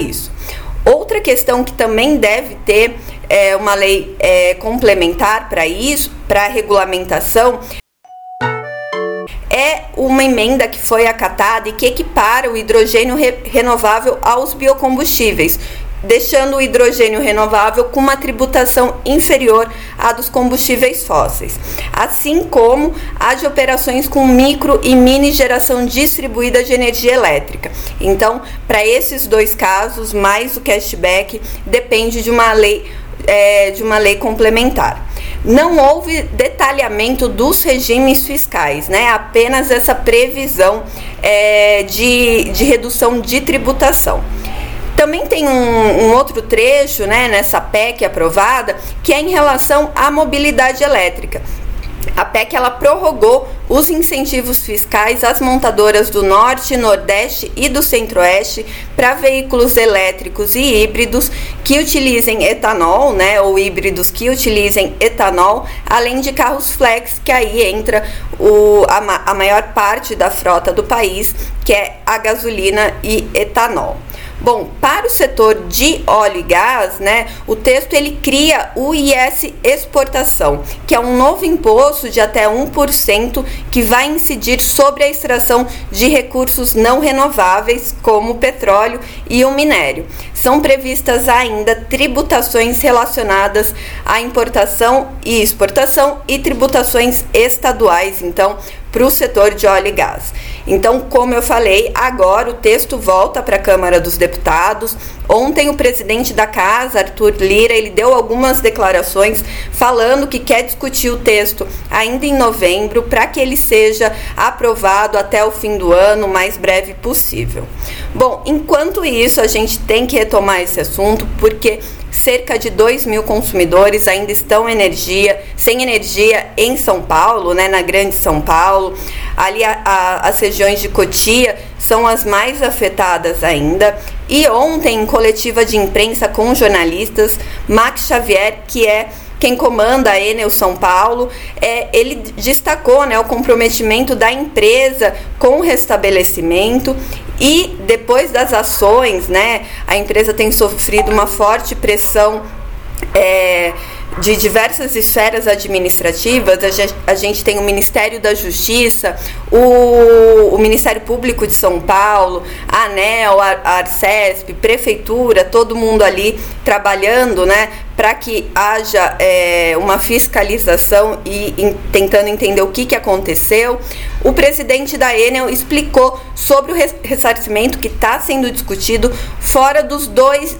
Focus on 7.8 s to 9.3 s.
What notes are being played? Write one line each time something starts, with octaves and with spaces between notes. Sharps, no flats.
F#5
B2 A4 A#5 F#6 A#6 C#7
D5
F#3 F4 A4 C6 C#6